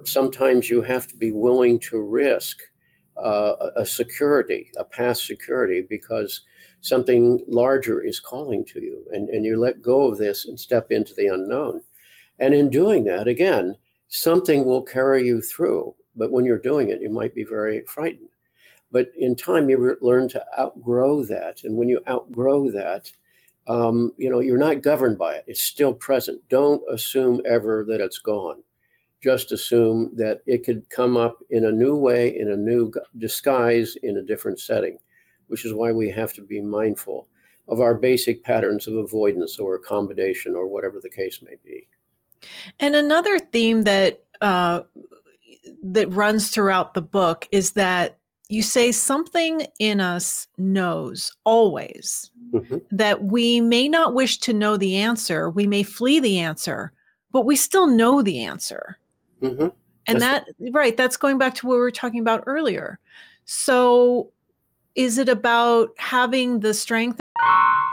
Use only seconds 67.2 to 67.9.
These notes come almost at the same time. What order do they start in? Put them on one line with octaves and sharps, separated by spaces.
A#5 F#6 C6 C#6 E6